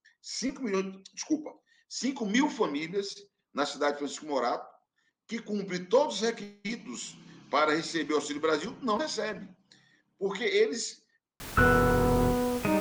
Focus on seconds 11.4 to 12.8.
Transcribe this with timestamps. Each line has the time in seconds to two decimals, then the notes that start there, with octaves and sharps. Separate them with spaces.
11.57 E1 F#2 A#2 B3 E6 F#6
12.65 G3 G#3 D#4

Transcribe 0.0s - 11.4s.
5 milhões, desculpa, 5 mil famílias na cidade de Francisco Morato, que cumprem todos os requisitos para receber o Auxílio Brasil, não recebem. Porque eles